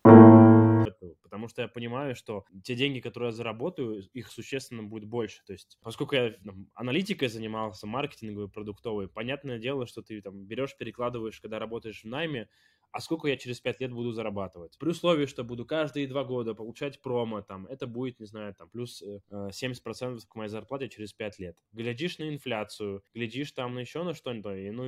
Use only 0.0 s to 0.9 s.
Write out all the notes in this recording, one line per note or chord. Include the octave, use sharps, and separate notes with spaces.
A2 A3 A#3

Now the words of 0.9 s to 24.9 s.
этого. Потому что я понимаю, что те деньги, которые я заработаю, их существенно будет больше. То есть, поскольку я там, аналитикой занимался, маркетинговой, продуктовой, понятное дело, что ты там берешь, перекладываешь, когда работаешь в найме, а сколько я через 5 лет буду зарабатывать. При условии, что буду каждые 2 года получать промо, там, это будет, не знаю, там, плюс э, 70% к моей зарплате через 5 лет. Глядишь на инфляцию, глядишь там на еще на что-нибудь, и, ну,